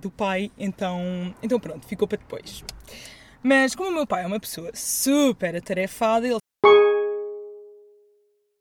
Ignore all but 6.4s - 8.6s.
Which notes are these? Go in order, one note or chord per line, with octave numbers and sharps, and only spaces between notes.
G#4 C#6